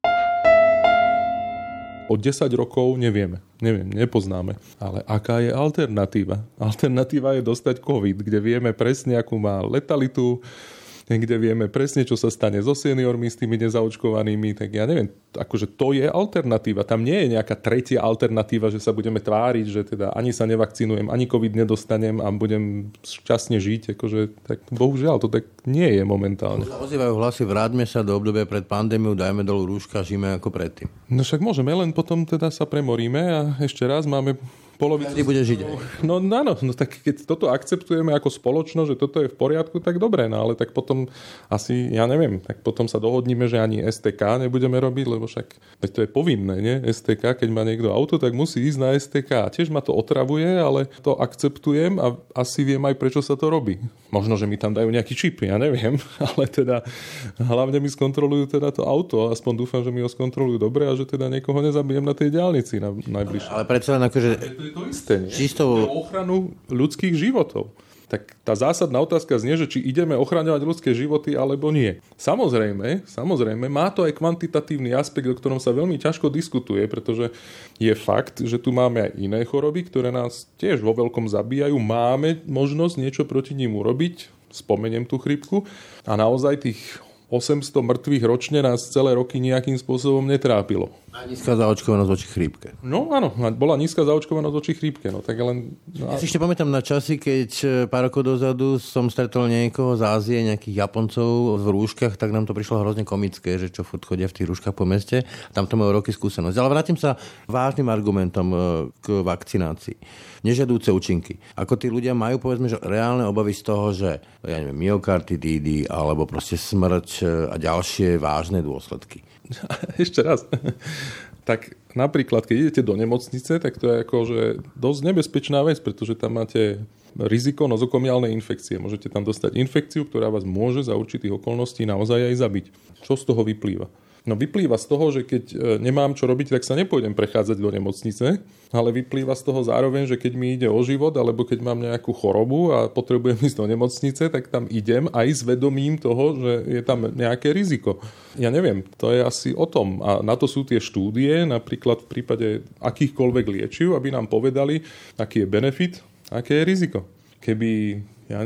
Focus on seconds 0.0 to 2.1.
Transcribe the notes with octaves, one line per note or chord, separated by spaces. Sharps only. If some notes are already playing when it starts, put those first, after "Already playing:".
F5
E5
F5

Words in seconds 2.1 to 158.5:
o 10 rokov, nevieme. Neviem, nepoznáme. Ale aká je alternatíva? Alternatíva je dostať COVID, kde vieme presne, akú má letalitu, kde vieme presne, čo sa stane so seniormi, s tými nezaočkovanými, tak ja neviem, akože to je alternatíva. Tam nie je nejaká tretia alternatíva, že sa budeme tváriť, že teda ani sa nevakcinujem, ani COVID nedostanem a budem šťastne žiť. Akože, tak bohužiaľ, to tak nie je momentálne. Ozývajú hlasy, vráťme sa do obdobia pred pandémiou, dajme dolu rúška, žijeme ako predtým. No však môžeme, len potom teda sa premoríme a ešte raz máme polovicu... Každý bude žiť. No, no áno, no tak keď toto akceptujeme ako spoločnosť, že toto je v poriadku, tak dobre, no ale tak potom asi, ja neviem, tak potom sa dohodníme, že ani STK nebudeme robiť, lebo však veď to je povinné, nie? STK, keď má niekto auto, tak musí ísť na STK. Tiež ma to otravuje, ale to akceptujem a asi viem aj, prečo sa to robí. Možno, že mi tam dajú nejaký čip, ja neviem, ale teda hlavne mi skontrolujú teda to auto, aspoň dúfam, že mi ho skontrolujú dobre a že teda niekoho nezabijem na tej diálnici na najbližšie. Ale predsa len akože je to isté, nie? Čistou... ochranu ľudských životov. Tak tá zásadná otázka znie, že či ideme ochraňovať ľudské životy alebo nie. Samozrejme, samozrejme, má to aj kvantitatívny aspekt, o ktorom sa veľmi ťažko diskutuje, pretože je fakt, že tu máme aj iné choroby, ktoré nás tiež vo veľkom zabíjajú. Máme možnosť niečo proti ním urobiť, spomeniem tú chrypku, a naozaj tých 800 mŕtvych ročne nás celé roky nejakým spôsobom netrápilo. A nízka zaočkovanosť voči chrípke. No áno, bola nízka zaočkovanosť voči chrípke. No, tak len, no, ja si ešte pamätám na časy, keď e, pár rokov dozadu som stretol niekoho z Ázie, nejakých Japoncov v rúškach, tak nám to prišlo hrozne komické, že čo furt chodia v tých rúškach po meste. Tam to majú roky skúsenosť. Ale vrátim sa vážnym argumentom e, k vakcinácii. Nežiadúce účinky. Ako tí ľudia majú, povedzme, že reálne obavy z toho, že ja neviem, myokarditidy alebo proste smrť a ďalšie vážne dôsledky. Ešte raz. tak napríklad, keď idete do nemocnice, tak to je akože dosť nebezpečná vec, pretože tam máte riziko nozokomiálnej infekcie. Môžete tam dostať infekciu, ktorá vás môže za určitých okolností naozaj aj zabiť. Čo z toho vyplýva? No vyplýva z toho, že keď e, nemám čo robiť, tak sa nepôjdem prechádzať do nemocnice, ale vyplýva z toho zároveň, že keď mi ide o život, alebo keď mám nejakú chorobu a potrebujem ísť do nemocnice, tak tam idem aj s vedomím toho, že je tam nejaké riziko. Ja neviem, to je asi o tom. A na to sú tie štúdie, napríklad v prípade akýchkoľvek liečiv, aby nám povedali, aký je benefit, aké je riziko. Keby, ja